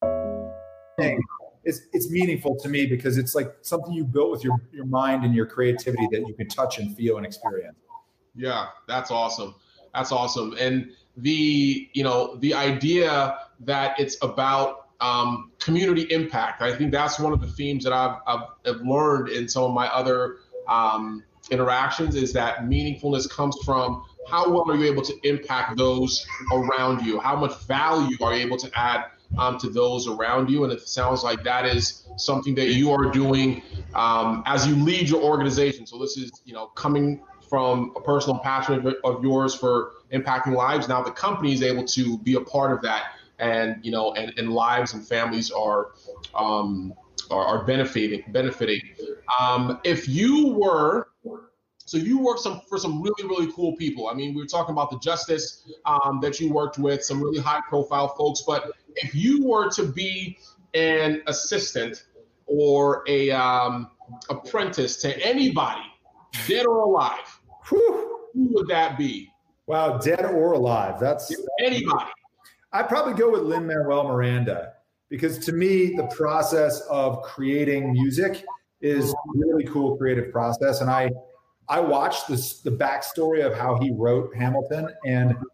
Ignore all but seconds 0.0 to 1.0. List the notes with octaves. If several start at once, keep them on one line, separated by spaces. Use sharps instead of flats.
E2 C#5 E5
G#3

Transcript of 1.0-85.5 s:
thing. It's, it's meaningful to me because it's like something you built with your, your mind and your creativity that you can touch and feel and experience. Yeah, that's awesome. That's awesome. And the you know the idea that it's about um, community impact. I think that's one of the themes that I've, I've, I've learned in some of my other um, interactions is that meaningfulness comes from how well are you able to impact those around you? How much value are you able to add um, to those around you? And it sounds like that is something that you are doing um, as you lead your organization. So this is, you know, coming from a personal passion of, of yours for impacting lives. Now the company is able to be a part of that, and you know, and, and lives and families are um, are, are benefiting benefiting. Um, if you were so you work some for some really really cool people. I mean, we were talking about the justice um, that you worked with, some really high profile folks. But if you were to be an assistant or a um, apprentice to anybody, dead or alive, Whew. Who would that be? Wow, dead or alive. That's anybody. I'd probably go with Lin Manuel Miranda because to me, the process of creating music is a really cool creative process. And I I watched this the backstory of how he wrote Hamilton and